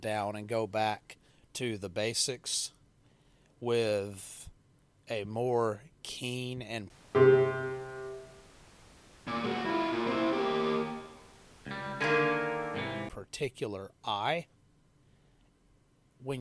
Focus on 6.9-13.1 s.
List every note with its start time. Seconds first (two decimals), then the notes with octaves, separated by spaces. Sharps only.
7.15 C3 G4
9.27 A#2
9.44 G#3 F#4
9.65 E4 F4
9.93 A#2
10.07 C4 E4
10.33 A#3 G4
11.66 C#2 G3
12.01 D3 D#3 A#3 A4 A#4 G#5
12.74 G#2 C3 E3